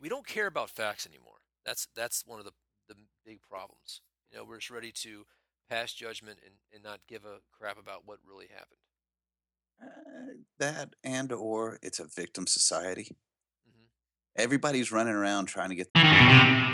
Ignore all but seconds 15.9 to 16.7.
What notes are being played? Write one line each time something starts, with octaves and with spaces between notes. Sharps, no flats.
E3
D#3
F#2
B2
C3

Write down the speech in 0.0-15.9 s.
we don't care about facts anymore. That's that's one of the the big problems. You know, we're just ready to pass judgment and, and not give a crap about what really happened. Uh, that and or it's a victim society. hmm Everybody's running around trying to get